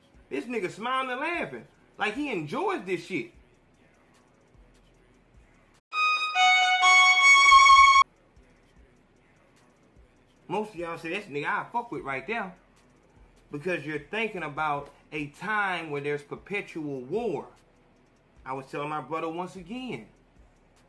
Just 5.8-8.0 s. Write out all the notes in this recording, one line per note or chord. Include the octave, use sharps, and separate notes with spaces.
D#6
F#5
C#6
C#6